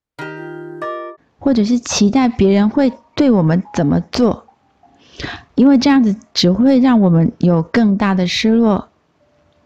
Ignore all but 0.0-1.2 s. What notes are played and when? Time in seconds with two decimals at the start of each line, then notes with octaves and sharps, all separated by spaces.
0.19 D#3 G4
0.37 F4
0.82 A#4 D#5 D6 A6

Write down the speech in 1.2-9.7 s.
或者是期待别人会对我们怎么做。因为这样子只会让我们有更大的失落，